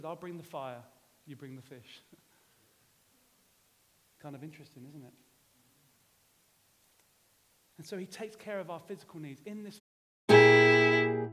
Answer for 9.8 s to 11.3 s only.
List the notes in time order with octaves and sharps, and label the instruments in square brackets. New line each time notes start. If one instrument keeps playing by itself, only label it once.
[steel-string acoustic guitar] A#2 G4 G#4 [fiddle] E4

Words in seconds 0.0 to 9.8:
I'll bring the fire, you bring the fish. kind of interesting, isn't it? And so he takes care of our physical needs in this